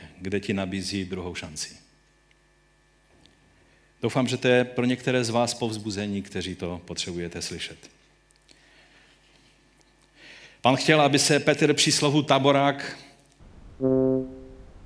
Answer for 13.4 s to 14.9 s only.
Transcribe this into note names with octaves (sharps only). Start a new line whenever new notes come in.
C3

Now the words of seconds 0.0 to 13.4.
kde ti nabízí druhou šanci. Doufám, že to je pro některé z vás povzbuzení, kteří to potřebujete slyšet. Pan chtěl, aby se Petr při slovu taborák